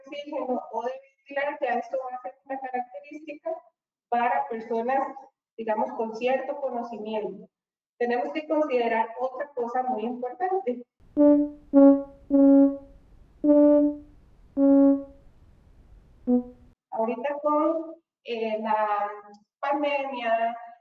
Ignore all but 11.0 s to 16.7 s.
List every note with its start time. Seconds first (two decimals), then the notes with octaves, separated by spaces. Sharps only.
11.17 D4
11.74 C#4
12.31 C#4
13.45 D4
14.58 C#4
16.28 B3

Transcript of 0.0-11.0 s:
oxígeno o de ya esto va a ser una característica para personas, digamos, con cierto conocimiento. Tenemos que considerar otra cosa muy importante.